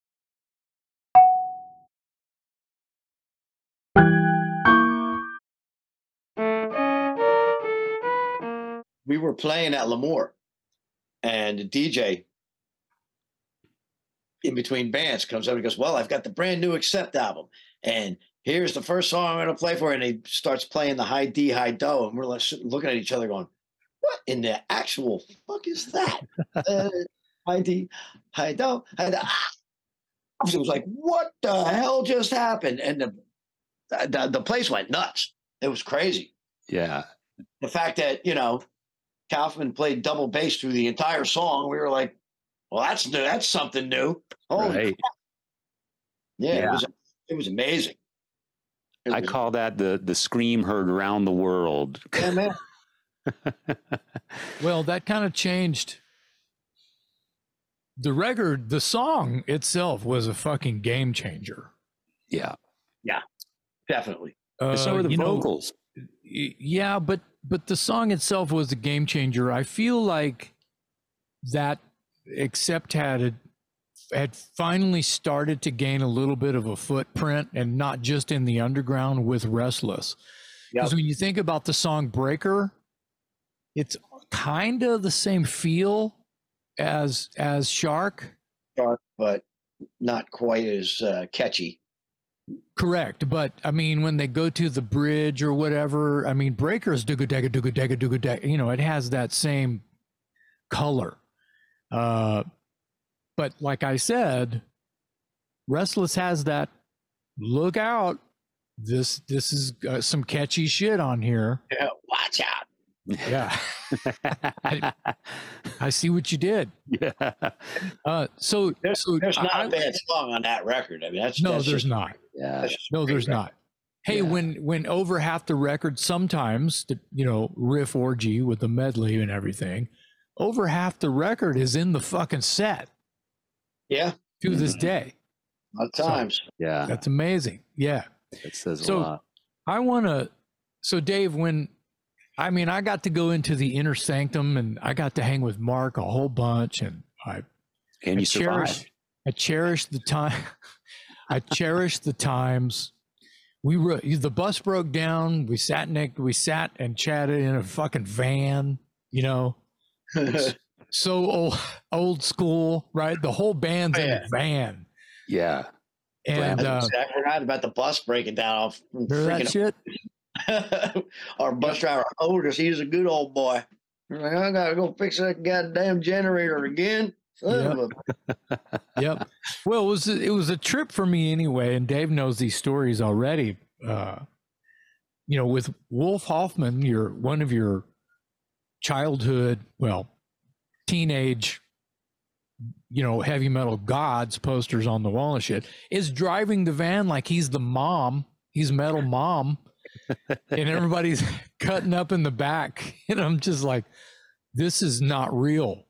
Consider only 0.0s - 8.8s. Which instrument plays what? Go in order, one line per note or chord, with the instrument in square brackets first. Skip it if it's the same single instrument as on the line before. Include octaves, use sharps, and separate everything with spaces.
[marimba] F#5
[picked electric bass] E3 G3 [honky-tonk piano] G5 F#6 G#6
[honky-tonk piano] A#3 E4 D6 [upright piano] C#6 G6
[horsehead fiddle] A3
C#4 D#5
A#4 D5
A4
B4
A#3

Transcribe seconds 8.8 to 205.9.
we were playing at L'Amour, and the DJ in between bands comes up and goes, "Well, I've got the brand new Accept album, and here's the first song I'm going to play for." And he starts playing the high D, high do, and we're looking at each other, going, "What in the actual fuck is that?" uh, high D, high do, high do. Ah! It was like, "What the hell just happened?" And the the, the place went nuts. It was crazy Yeah, the fact that you know Kaufmann played double bass through the entire song, we were like, "Well, that's new. That's something new." Oh, right. yeah, Yeah. It, was, it was amazing. It I was- call that the the scream heard around the world. yeah, man. Well, that kind of changed. The record, the song itself was a fucking game changer. yeah, yeah, definitely. Uh, so are the you know, vocals. Yeah but but the song itself was a game changer i feel like that Accept had a, had finally started to gain a little bit of a footprint and not just in the underground with restless because Yep. when you think about the song breaker it's kind of the same feel as as shark Dark, but not quite as uh, catchy. Correct, but I mean, when they go to the bridge or whatever, I mean, breakers dooga dagga dooga dagga dooga dagga. You know, it has that same color. Uh, but like I said, Restless has that. Look out! This this is uh, some catchy shit on here. Yeah, watch out. Yeah, I, I see what you did. yeah, Uh, so There's, so there's not I- a bad song on that record. I mean, that's no, that's there's just- not. yeah. that's just a No, there's record. not. Hey, Yeah. when when over half the record, sometimes the you know riff orgy with the medley and everything, over half the record is in the fucking set Yeah, to this Mhm. day. a lot of times. Yeah, That's amazing. Yeah, it says So- a lot. I want to. So, Dave, when I mean, I got to go into the inner sanctum and I got to hang with Mark a whole bunch, and I And I you cherish, survived. I cherish the time. I cherish the times. We were the bus broke down. We sat next. We sat and chatted in a fucking van. You know, so old, old school, right? The whole band's in Yeah. a van, Yeah, and uh, I forgot about the bus breaking down off remember that freaking shit. Our bus driver Otis, he's a good old boy. Like, I gotta go fix that goddamn generator again. Of yep. Well, it was it was a trip for me anyway, and Dave knows these stories already. Uh, you know, with Wolf Hoffmann, your one of your childhood, well, teenage, you know, heavy metal gods posters on the wall and shit, is driving the van like he's the mom, he's metal mom, and everybody's cutting up in the back, and I'm just like, this is not real.